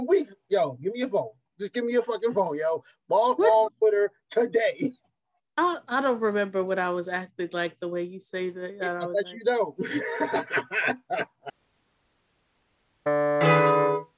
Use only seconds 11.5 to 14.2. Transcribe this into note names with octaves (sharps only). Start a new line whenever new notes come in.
D3
D#3 G#4 B4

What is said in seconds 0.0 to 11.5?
weeks. Yo, give me your phone. Just give me your fucking phone, yo. Log on Twitter today. I, I don't remember what I was acting like the way you say that. I, I bet like, you don't.